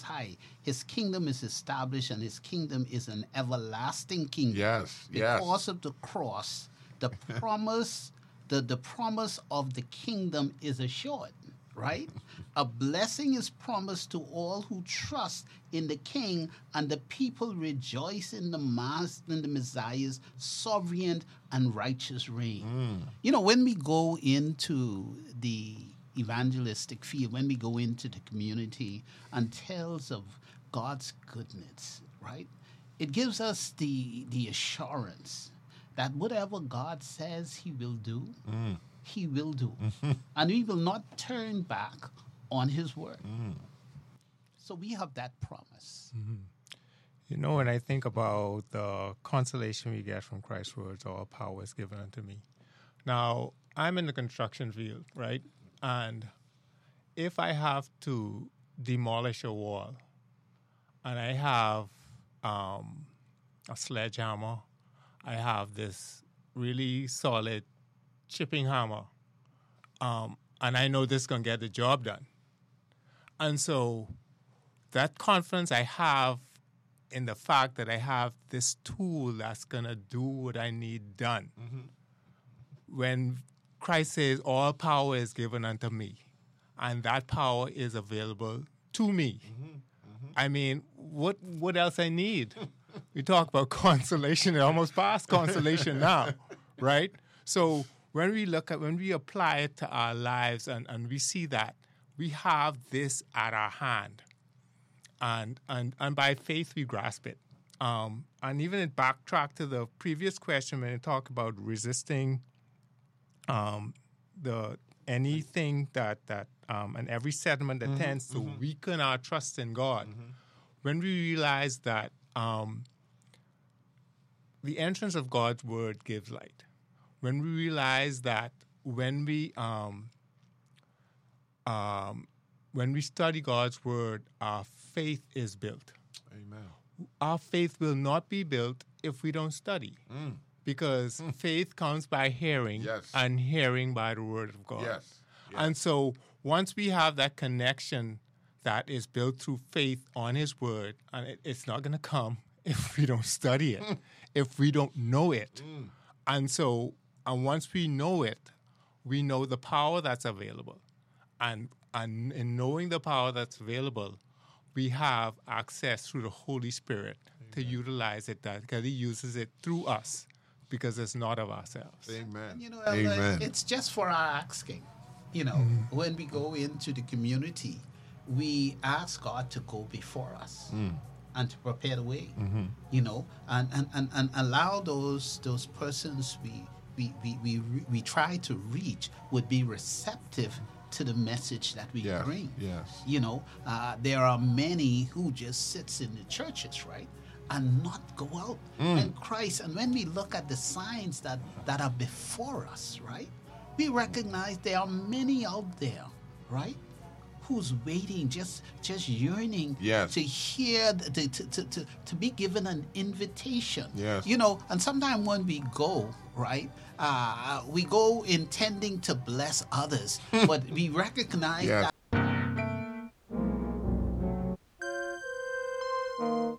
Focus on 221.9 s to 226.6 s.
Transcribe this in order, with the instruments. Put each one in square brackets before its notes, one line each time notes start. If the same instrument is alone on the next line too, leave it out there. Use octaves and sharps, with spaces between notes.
[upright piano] F1 A#1 E2 [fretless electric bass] G2 C3 [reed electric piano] A#3 F#6
[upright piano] A3 E5 D7
[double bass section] B1 E3 F3 G#3 A#3
F#1 B1 F2 A#2
C3 F#3 A3
[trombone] F4 [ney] C#5 [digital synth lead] G6
[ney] B4 [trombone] C5
[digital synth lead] C6
[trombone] D#3 [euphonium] A#3